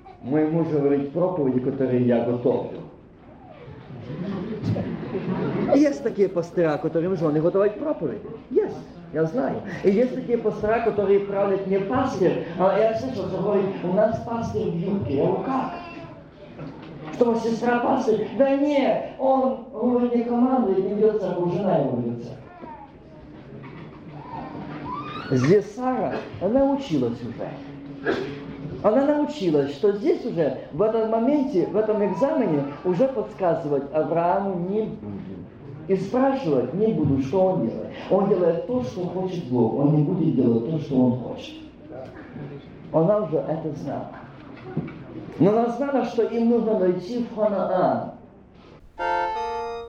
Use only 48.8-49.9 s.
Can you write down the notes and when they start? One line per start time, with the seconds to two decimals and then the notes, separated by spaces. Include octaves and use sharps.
48.99 F3 D#4 A4 F5
49.35 A#3 D#6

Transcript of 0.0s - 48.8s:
мой муж говорит проповеди, которые я готовлю. Есть такие пастыра, которым жены готовят проповеди. Есть, я знаю. И есть такие пастыра, которые правят не пастырь, а я слышал, что говорит, у нас пастырь в юбке. Говорю, как? Что сестра пастырь? Да нет, он, он не командует, не ведется, а жена его ведется. Здесь Сара, она училась уже. Она научилась, что здесь уже, в этом моменте, в этом экзамене, уже подсказывать Аврааму не буду. И спрашивать не буду, что он делает. Он делает то, что хочет Бог. Он не будет делать то, что он хочет. Она уже это знала. Но она знала, что им нужно найти в Ханаан,